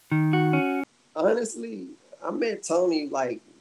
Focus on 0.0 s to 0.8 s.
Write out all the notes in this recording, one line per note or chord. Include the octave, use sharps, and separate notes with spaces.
D#3
F#4
C#4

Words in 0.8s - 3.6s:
honestly, I met Tony like